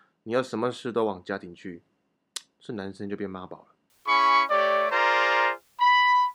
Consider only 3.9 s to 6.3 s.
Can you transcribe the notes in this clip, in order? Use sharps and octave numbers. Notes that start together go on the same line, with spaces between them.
C#4 E4 G#4 B5 C#6
A3 G4 C#5 D5
F4 G#4 A#4 C5 D5 A#5
B5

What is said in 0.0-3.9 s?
你要什么事都往家庭去，是男生就变妈宝了，